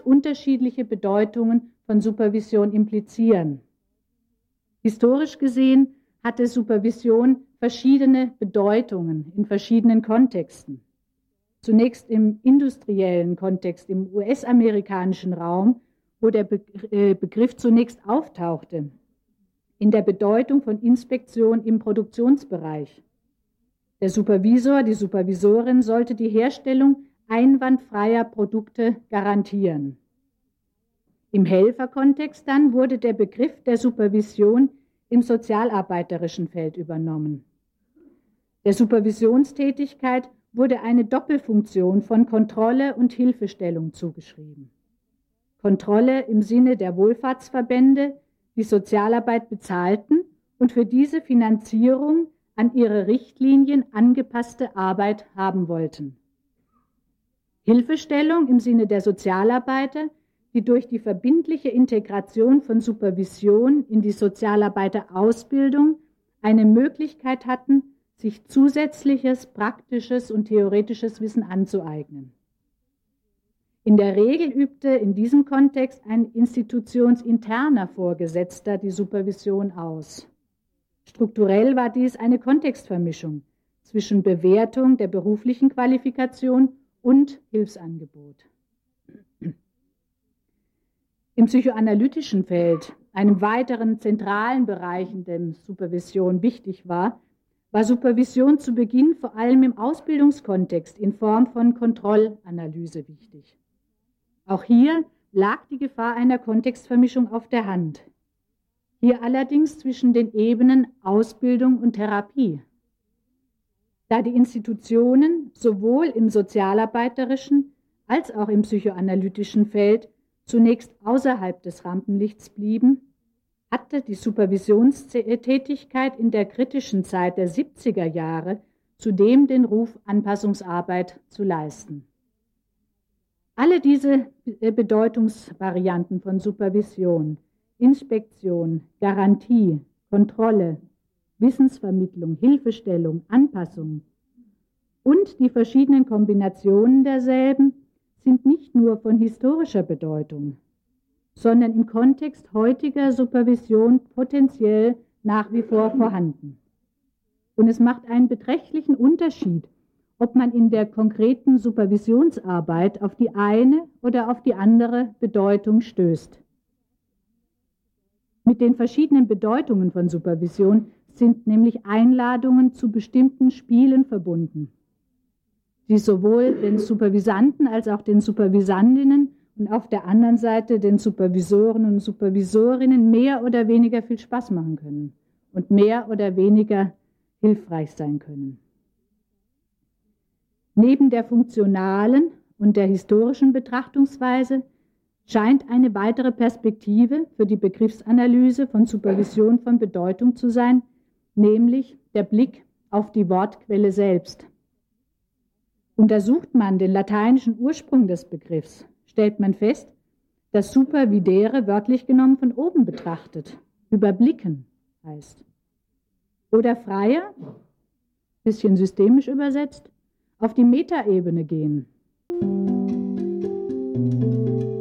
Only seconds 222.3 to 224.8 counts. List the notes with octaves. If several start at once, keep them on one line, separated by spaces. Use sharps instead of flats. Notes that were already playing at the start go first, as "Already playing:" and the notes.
Already playing: F4
G3
B3
G3
F4
G4
C4
B2
A3
G4